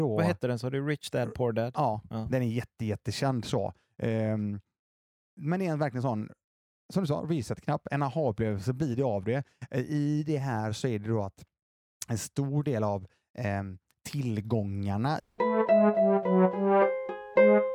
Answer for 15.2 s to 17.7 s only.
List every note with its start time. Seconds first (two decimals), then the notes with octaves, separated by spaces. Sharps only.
15.40 A3 B4
15.69 G#3 E5
15.97 G3 E5
16.25 F#3 B4
16.53 G3 G#4
16.82 C5
17.09 G#4
17.37 G#3 C5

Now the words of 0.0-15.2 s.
då... Vad hette den? sa du Rich Dad Poor Dad? Ja, Ja. den är jätte, jättekänd så. Ehm, men det är en verkligen sån, som du sa, reset-knapp. En aha-upplevelse blir det av det. Eh, I det här så är det då att en stor del av ehm, tillgångarna